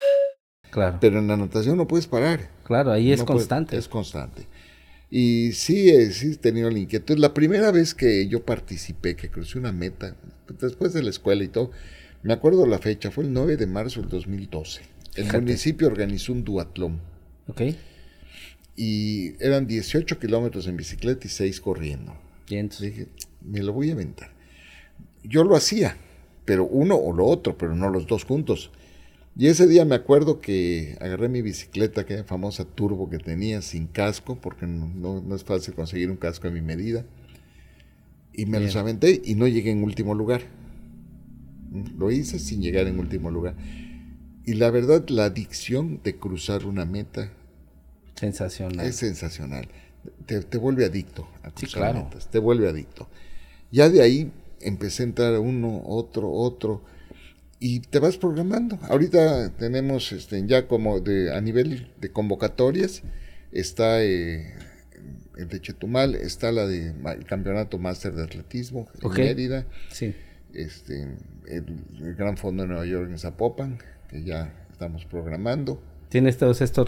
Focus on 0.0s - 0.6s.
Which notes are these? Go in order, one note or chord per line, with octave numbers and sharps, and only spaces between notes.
C#5